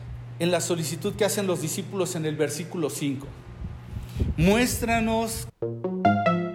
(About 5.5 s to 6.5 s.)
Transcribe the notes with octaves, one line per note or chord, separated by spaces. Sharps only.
A#2
F#3
G#2 F5
F3 E5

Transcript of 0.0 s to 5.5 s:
en la solicitud que hacen los discípulos en el versículo 5. Muéstranos